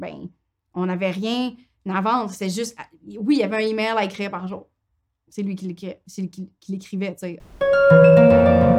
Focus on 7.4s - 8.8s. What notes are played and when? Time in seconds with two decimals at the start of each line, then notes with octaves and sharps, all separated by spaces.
7.61 C#5
7.73 F6
7.90 E3
8.04 E7
8.17 A#3
8.30 F2
8.46 D5
8.61 F#1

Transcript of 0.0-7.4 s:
ben, on n'avait rien à vendre. C'est juste, oui, il y avait un email à écrire par jour. C'est lui qui l'écrivait, tu sais.